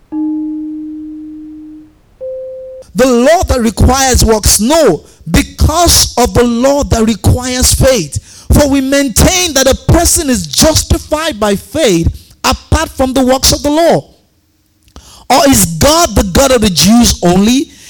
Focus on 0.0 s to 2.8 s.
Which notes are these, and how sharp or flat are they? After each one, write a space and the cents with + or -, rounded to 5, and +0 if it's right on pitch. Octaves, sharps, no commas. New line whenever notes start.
D#4 -20
C5 -10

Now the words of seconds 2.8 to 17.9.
The law that requires works? No, because of the law that requires faith. For we maintain that a person is justified by faith apart from the works of the law. Or is God the God of the Jews only?